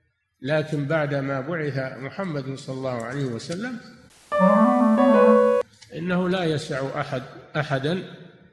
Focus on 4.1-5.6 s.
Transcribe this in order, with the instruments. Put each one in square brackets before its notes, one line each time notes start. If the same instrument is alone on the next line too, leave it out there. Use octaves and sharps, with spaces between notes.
[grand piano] D5
[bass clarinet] F#3
G#3
A3
B3
A3
[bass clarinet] B3 [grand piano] C#5
[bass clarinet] A3
[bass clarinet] G#3 [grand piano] B4
[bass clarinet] A3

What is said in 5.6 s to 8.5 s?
إنه لا يسع أحد أحدا